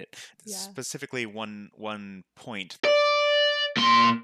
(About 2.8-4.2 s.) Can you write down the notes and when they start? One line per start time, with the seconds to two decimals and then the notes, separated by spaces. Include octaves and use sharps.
2.85 D5
3.77 A#2 C6